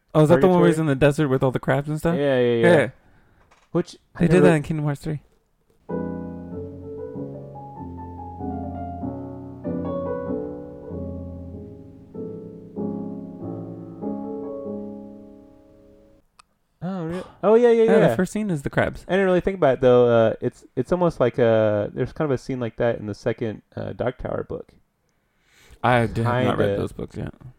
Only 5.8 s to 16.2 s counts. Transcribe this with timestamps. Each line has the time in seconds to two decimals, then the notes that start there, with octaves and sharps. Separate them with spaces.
5.89 F2 F3 G#3 D4 B4
6.51 F#1 F#2 D3 A4
6.83 A4
6.98 B4
7.13 C#2 C#3 F#3 C#4 B4
7.34 D5
7.55 G#5
7.76 F1 F2 F3 A5
7.98 A5
8.18 G#5
8.38 F1 F2 C#3 G#3 F#5
8.50 F5
8.63 D5
8.75 F5
9.01 B1 B2 F#3 C#4
9.64 F#1 F2 F3 B3 D4 D5
9.85 C#5
10.06 B4
10.26 D2 D3 F#3 B3 D4 A4
10.83 B4
10.89 F1 F2 C#3 G#3 C#5
11.51 A1 G#2 G#3
12.14 A1 G#2 F3 B3 A4
12.76 G#1 G#2 F3 G#3 C#4
13.39 A1 A2 F3
14.01 G#2 G#3 C#4 G#4
14.23 A4
14.43 C#5
14.65 G#2 G#3 C#4